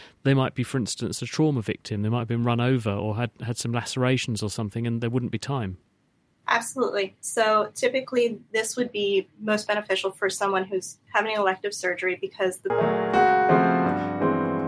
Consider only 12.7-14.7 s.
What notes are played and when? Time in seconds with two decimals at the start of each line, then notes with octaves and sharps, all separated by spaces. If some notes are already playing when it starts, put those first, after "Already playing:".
Already playing: A#2 G#4 A#4
12.78 F#3 A3
13.13 C#2 F#4
13.49 C#3 F3 A3 C4
13.84 G2
14.21 E3 G#3 C4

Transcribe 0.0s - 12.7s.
They might be, for instance, a trauma victim. They might have been run over or had, had some lacerations or something, and there wouldn't be time. Absolutely. So typically, this would be most beneficial for someone who's having elective surgery because the